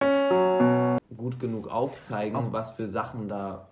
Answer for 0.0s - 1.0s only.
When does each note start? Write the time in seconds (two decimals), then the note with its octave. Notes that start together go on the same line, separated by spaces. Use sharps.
0.01 C#4
0.30 F#3
0.60 B2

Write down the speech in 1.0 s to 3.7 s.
gut genug aufzeigen, Ob, was für Sachen da.